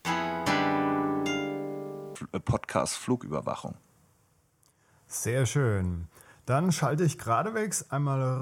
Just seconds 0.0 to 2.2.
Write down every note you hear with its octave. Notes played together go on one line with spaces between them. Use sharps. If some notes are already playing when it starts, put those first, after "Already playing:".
F2 B3 E4 G#4
F#2 D3 G3 G#3 D4 B4
F5